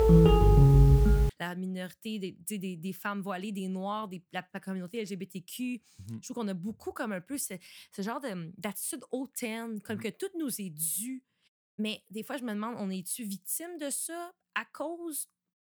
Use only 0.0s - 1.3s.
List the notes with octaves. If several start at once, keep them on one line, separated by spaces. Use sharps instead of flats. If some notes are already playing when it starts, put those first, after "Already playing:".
Already playing: A1 A4
E3
G1 G#4
G1
C#3
G#1
B1
G#3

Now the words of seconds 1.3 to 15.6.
la minorité des, des, des femmes voilées, des noirs, des, la, la communauté LGBTQ. Mhm. Je trouve qu'on a beaucoup comme un peu ce, ce genre de- d'attitude hautaine, comme que tout nous est dû. Mais des fois, je me demande, on est-tu victime de ça à cause